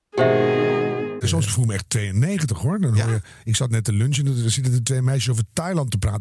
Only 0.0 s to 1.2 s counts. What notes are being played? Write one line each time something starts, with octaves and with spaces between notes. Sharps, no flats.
G#2 B2 D#3 C4 G4 G#4 C5 E5